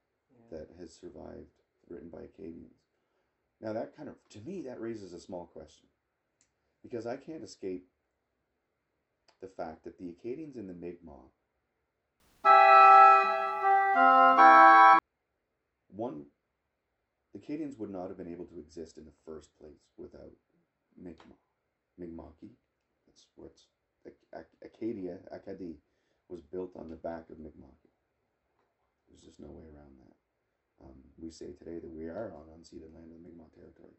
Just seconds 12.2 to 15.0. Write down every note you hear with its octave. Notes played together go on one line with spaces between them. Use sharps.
G4 E5 G#5 E6
G4
C4 F5
E4 A4 G5 C#6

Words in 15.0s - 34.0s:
one the Acadians would not have been able to exist in the first place without Mi'kmaq. Mi'kmaqi. That's Ac- Ac- Acadia, Acadie, was built on the back of Mi'kmaqi. There's just no way around that. Um, we say today that we are on unceded land of the Mi'kmaq territory.